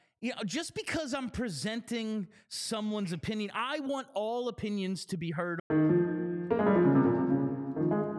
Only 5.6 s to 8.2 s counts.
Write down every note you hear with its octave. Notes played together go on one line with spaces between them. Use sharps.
D#3
F3
A#3
G#3
G3
F3
C#3
C3
A#2
C3
C#3
D#3
F3
G#3